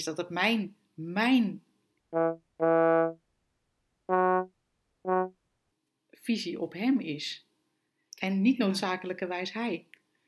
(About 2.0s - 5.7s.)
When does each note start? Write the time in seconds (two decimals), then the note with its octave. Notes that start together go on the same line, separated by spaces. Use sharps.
2.14 E3
2.62 E3
4.09 F#3
5.07 F#3